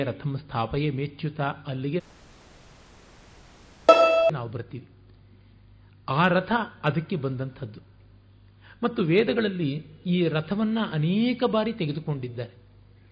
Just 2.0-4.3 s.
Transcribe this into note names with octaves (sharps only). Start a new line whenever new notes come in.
E5